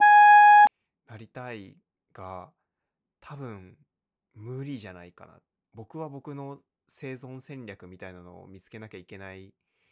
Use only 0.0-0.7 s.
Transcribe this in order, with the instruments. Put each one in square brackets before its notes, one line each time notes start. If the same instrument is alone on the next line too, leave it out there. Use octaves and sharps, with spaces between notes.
[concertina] G#5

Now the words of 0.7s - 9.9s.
なりたいが多分無理じゃないかな。僕は僕の生存戦略みたいなのを見つけなきゃいけない